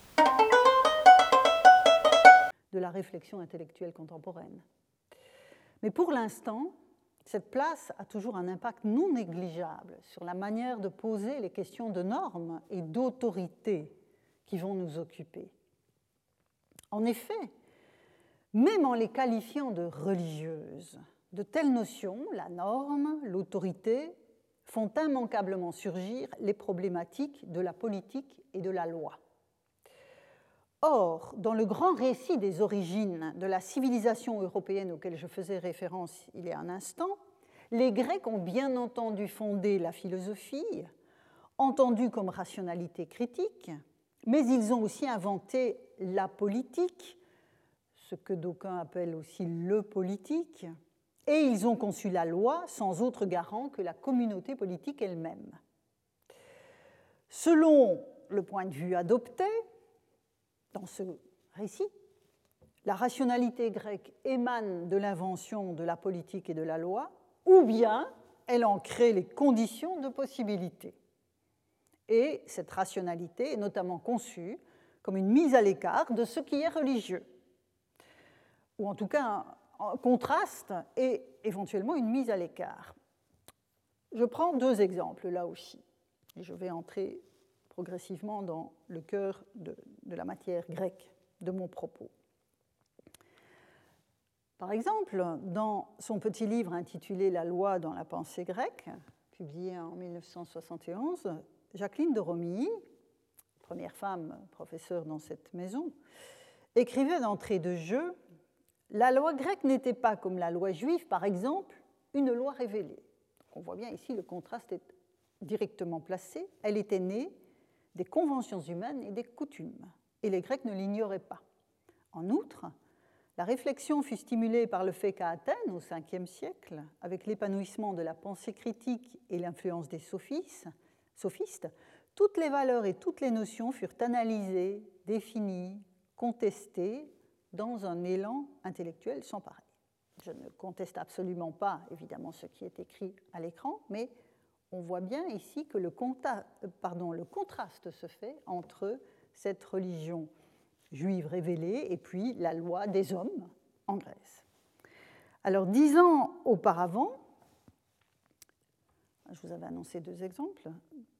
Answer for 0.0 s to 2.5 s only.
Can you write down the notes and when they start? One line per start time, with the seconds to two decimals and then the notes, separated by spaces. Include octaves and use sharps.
0.18 D#4
0.26 C4
0.39 A4
0.52 B4
0.65 C5
0.85 D#5
1.06 F#5
1.19 E5
1.32 C5
1.45 E5
1.65 F#5
1.86 E5
2.05 D#5
2.12 E5
2.25 F#5